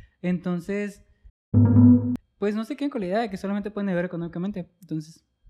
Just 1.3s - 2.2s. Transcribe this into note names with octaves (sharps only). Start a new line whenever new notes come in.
G#2 B3
A#3
G#2 B3